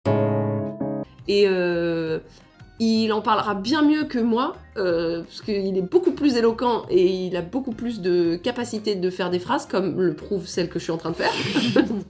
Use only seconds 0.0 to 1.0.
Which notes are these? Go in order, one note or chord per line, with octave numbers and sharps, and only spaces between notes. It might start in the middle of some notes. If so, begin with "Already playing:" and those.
A2 C#3 G#3 D#4 G#4 C#5
C#3 G#3 D#4 G#4 C#5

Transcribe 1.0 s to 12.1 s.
Et euh, il en parlera bien mieux que moi, euh, parce qu'il est beaucoup plus éloquent et il a beaucoup plus de capacité de faire des phrases, comme le prouve celle que je suis en train de faire.